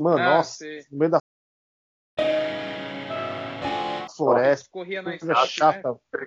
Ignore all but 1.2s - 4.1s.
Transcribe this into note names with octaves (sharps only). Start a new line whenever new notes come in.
C#3 E3 D#4 D#5
B2 E5
F3 A3 C4 D4 F#4 D5 G#5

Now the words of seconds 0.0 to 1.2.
Mano, ah, nossa, sei. no meio da